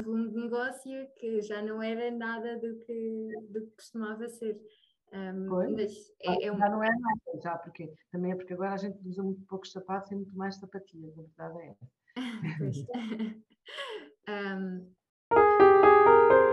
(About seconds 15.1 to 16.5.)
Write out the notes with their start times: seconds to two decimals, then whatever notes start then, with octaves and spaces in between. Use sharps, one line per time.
15.31 A#4
15.36 G#4
15.60 G4
15.83 G#4
16.06 A#4
16.30 C5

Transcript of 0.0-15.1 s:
volume de negócio que já não era nada do que, do que costumava ser. Um, mas é, é um... Já não é nada, já porque também é porque agora a gente usa muito poucos sapatos e muito mais sapatilhas, a verdade é um,